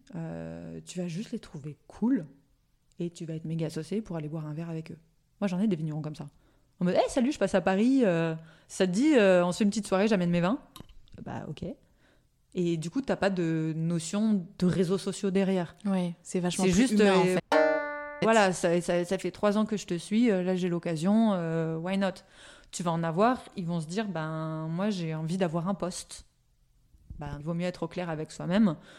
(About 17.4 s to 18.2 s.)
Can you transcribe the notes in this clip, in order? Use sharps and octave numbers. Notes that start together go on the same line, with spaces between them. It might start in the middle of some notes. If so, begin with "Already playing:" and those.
D#3 D4